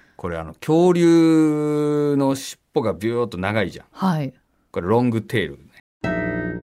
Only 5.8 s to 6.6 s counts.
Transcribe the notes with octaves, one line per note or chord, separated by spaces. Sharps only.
A#1 E2 F3 F#3 D#4 E5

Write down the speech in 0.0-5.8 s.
これあの、恐竜の尻尾がビューっと長いじゃん。はい。これロングテール